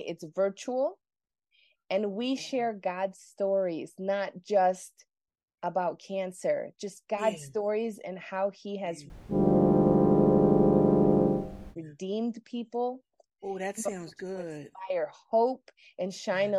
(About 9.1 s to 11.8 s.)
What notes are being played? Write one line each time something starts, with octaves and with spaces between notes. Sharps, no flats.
D2 G#2 F3 G3 G#3